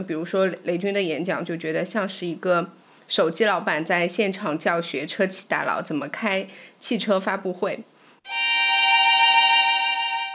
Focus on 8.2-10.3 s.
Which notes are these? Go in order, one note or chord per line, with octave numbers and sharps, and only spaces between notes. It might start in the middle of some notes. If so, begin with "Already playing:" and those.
G5 A#5